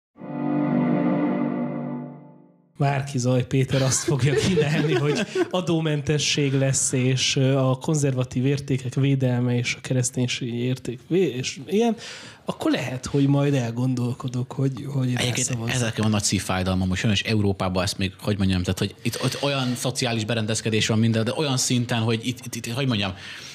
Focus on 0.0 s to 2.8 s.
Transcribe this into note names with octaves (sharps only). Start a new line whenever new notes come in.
D3 D#3 F3 G3 B3 D4